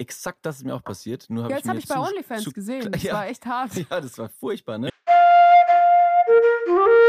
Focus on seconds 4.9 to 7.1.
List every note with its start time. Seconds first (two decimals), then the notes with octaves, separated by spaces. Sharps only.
5.08 F5
5.68 F5
6.27 A#4
6.42 A#4
6.66 F4
6.77 G4
6.86 A#4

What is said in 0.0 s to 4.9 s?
exakt das ist mir auch passiert. Nur hab Ja, jetzt ich habe ich bei zu- OnlyFans zu- gesehen. Das ja, war echt hart. Ja, das war furchtbar, ne?